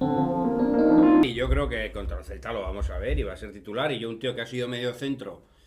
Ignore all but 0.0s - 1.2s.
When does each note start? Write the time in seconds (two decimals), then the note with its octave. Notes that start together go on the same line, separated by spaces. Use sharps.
0.01 D3 C4
0.16 F3
0.30 F3
0.44 A#3
0.59 A#3 D4
0.74 A#3 D#4
0.88 F3
0.98 C4 F4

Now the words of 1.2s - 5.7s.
y yo creo que contra el Celta lo vamos a ver y va a ser titular. Y yo, un tío que ha sido medio centro